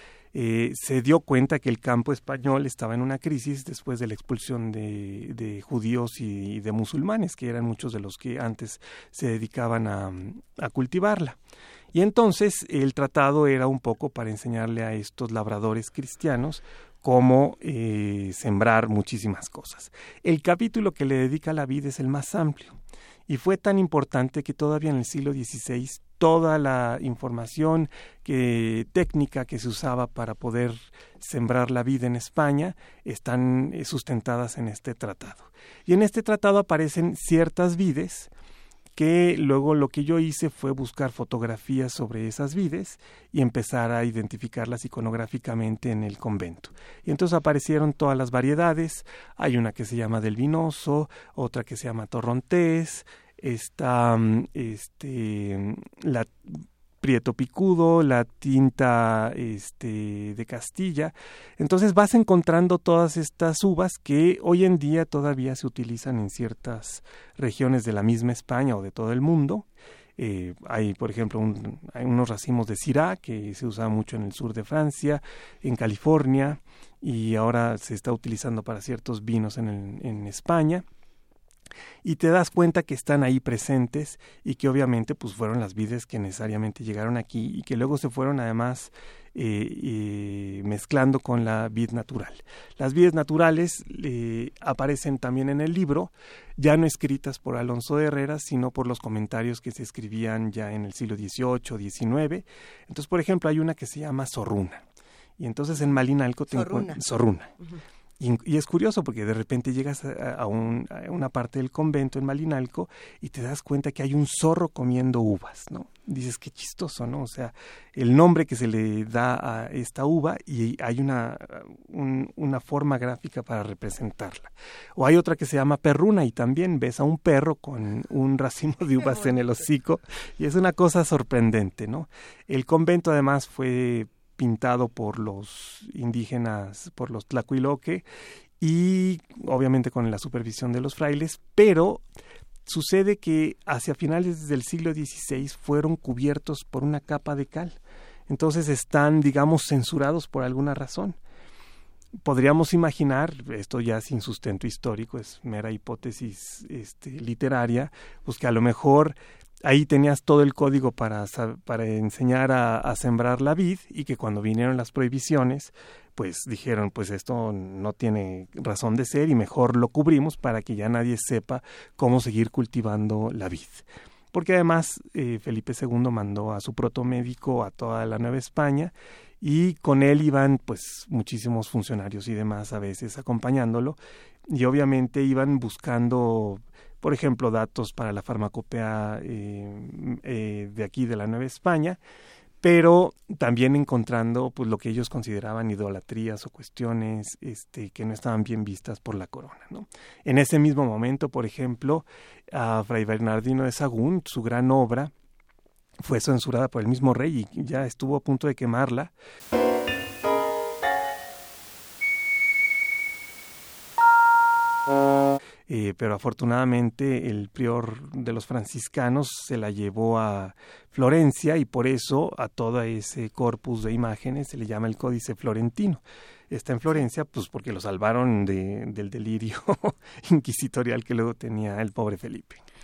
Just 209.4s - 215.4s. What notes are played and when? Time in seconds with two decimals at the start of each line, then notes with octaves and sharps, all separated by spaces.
209.52 A#3 D4 E4 F#4 B4 C5
209.87 A6 D#7 F7
210.23 G#4 A#4 D#5 B5
210.82 C#5 F5 F#5 G#5 A6 A#6
212.01 C#7
213.98 A#5 F6
214.88 C#3